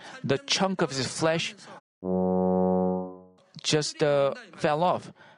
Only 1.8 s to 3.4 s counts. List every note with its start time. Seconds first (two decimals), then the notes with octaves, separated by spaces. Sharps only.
2.04 F#2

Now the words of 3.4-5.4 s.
just uh, fell off,